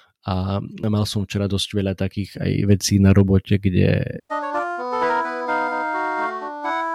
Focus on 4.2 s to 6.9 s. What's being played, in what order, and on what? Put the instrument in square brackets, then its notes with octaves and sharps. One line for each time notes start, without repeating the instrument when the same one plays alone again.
[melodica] D4 D#5
C#5
F4 D5
B3
A4
E4 B4
A#4
B3 B4
D#4 F5
D#4
F#4
A3
D4
E4 F#5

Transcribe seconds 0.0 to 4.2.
a mal som včera dosť veľa takých aj vecí na robote, kde,